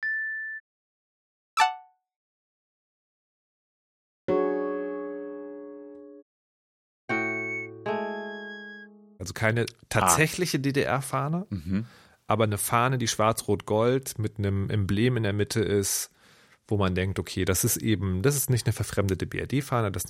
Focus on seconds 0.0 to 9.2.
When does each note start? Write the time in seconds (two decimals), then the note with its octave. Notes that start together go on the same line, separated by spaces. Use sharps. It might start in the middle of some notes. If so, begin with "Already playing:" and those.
0.03 A6
1.57 F#5 A5 D6 E6
4.28 F#3 D4 G#4 C#5
7.09 A2 F#4 G5 C#7
7.86 G#3 A3 G#6